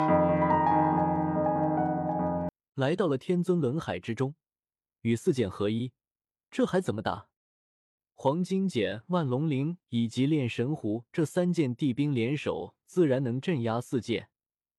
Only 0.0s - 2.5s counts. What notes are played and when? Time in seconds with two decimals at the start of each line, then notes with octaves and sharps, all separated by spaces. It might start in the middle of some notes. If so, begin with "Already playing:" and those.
Already playing: D#3 B5
0.08 F2
0.29 D#3
0.42 B5
0.50 F2 A#5
0.66 D#3 G#5
0.82 B5
0.92 F2
0.98 G#5
1.14 D#3
1.35 F2
1.46 G#5
1.56 D#3
1.77 F2 F#5
1.98 D#3
2.09 G#5
2.19 F2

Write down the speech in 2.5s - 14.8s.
来到了天尊轮海之中，与四剑合一，这还怎么打？黄金锏、万龙鳞以及炼神壶这三件地兵联手，自然能镇压四剑，